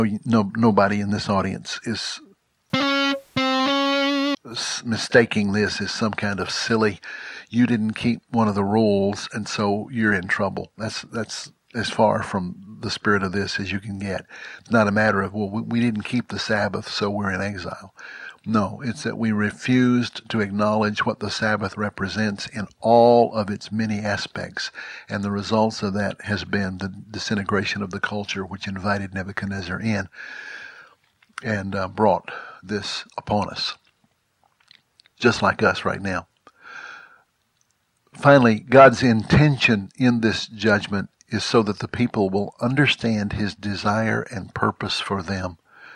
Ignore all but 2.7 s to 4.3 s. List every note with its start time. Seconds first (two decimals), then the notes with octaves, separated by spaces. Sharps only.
2.74 C4
2.80 C#4
3.37 C4
3.66 C#4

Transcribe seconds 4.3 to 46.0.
mistaking this as some kind of silly you didn't keep one of the rules and so you're in trouble that's that's as far from the spirit of this as you can get. It's not a matter of well we, didn't keep the sabbath so we're in exile. No it's that we refused to acknowledge what the sabbath represents in all of its many aspects. And the results of that has been the disintegration of the culture which invited nebuchadnezzar in and uh, brought this upon us. Just like us right now. Finally, God's intention in this judgment is so that the people will understand his desire and purpose for them,